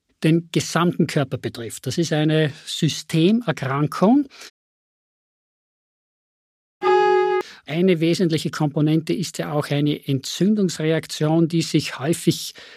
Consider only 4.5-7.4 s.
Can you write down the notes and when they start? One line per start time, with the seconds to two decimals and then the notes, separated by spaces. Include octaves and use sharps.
6.83 F#4 G#4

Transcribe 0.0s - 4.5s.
den gesamten Körper betrifft. Das ist eine Systemerkrankung.